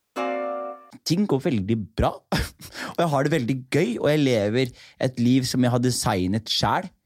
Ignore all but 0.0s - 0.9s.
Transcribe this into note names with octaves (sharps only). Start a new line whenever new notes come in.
A#3 C4 F#4 D5 F5 G#5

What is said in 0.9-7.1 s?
ting går veldig bra. og jeg har det veldig gøy, og jeg lever et liv som jeg har designet sjæl,